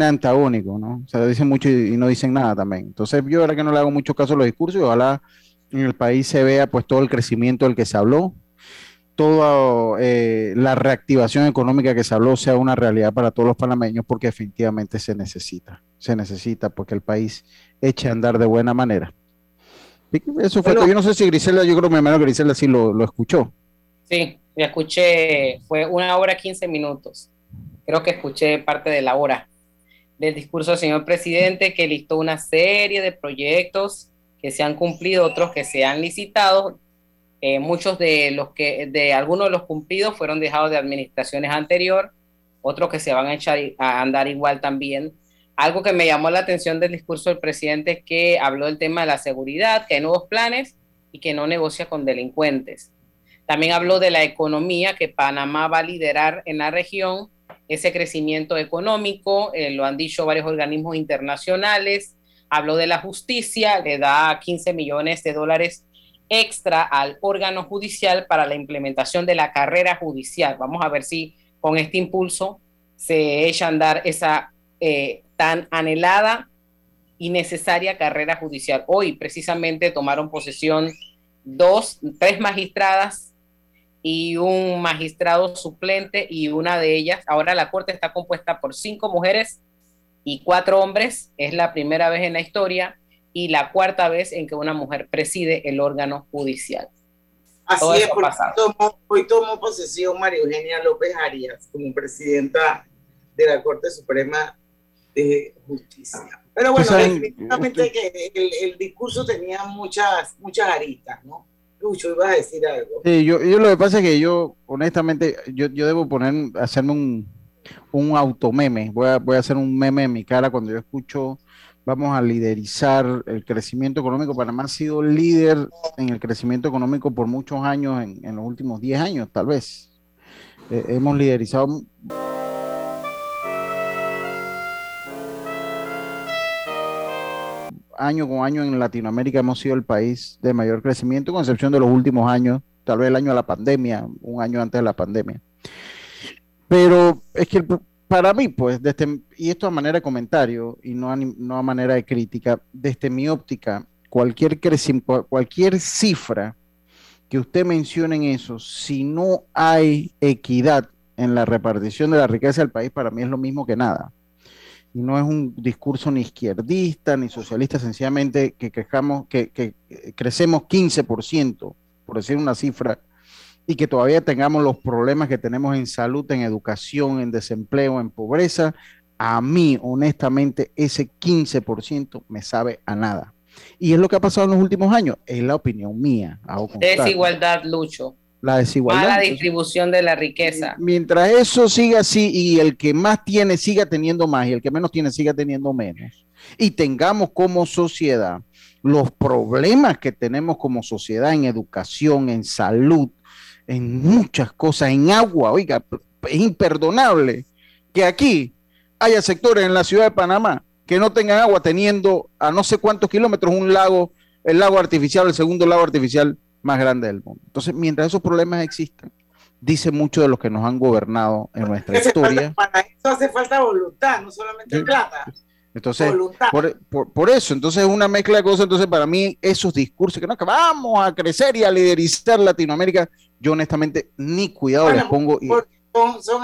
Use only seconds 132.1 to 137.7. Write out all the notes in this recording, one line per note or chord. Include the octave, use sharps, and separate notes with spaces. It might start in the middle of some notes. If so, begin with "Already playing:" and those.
Already playing: D#3 G3 C4 D#4
E5
E5
D5
F#2 C#3 F#3 E5
F5
C#3 F3 A3
E5
F5
E5
D#3 G3 A#3 D#5
C5